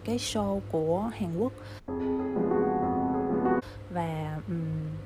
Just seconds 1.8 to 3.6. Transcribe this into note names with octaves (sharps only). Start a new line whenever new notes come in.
F2 G#4
G#4
F3 G#3 B3
F#4
F2
G#4
F3 G#3 B3
F#4